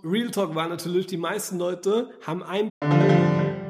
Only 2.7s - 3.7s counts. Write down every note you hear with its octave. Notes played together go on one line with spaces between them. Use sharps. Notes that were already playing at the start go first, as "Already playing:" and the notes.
D3
F3
G3
F3
G3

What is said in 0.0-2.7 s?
Real Talk war natürlich, die meisten Leute haben ein